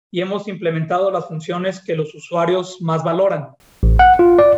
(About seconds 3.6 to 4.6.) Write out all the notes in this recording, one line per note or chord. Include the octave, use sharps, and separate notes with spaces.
A1
F#5
F4
D5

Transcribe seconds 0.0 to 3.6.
y hemos implementado las funciones que los usuarios más valoran.